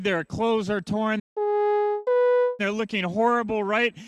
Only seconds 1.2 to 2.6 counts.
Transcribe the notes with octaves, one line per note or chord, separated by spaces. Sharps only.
G#4
B4